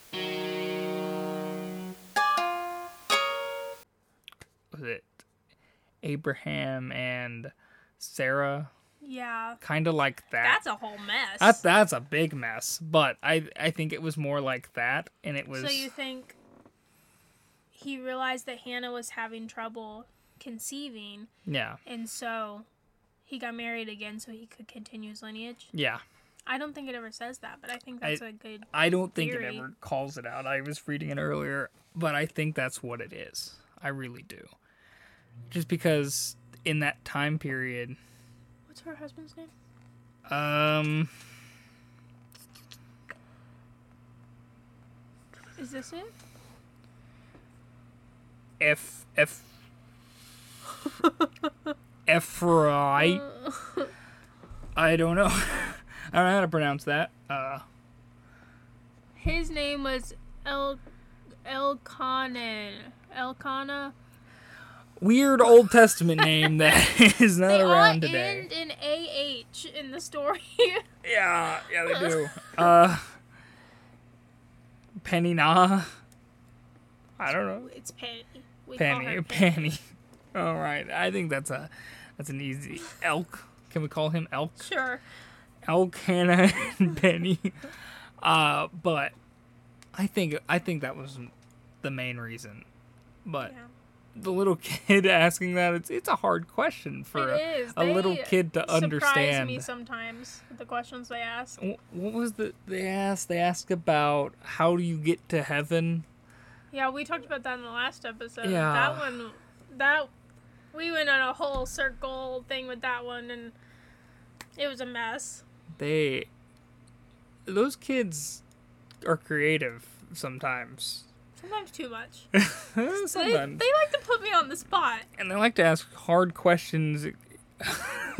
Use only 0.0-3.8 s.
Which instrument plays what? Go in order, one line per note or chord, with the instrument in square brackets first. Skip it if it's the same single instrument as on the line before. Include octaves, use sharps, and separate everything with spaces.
[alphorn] D#3 [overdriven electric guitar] F#3
[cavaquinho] D5 G#5
F4
A#4 C#5 C#6 D#6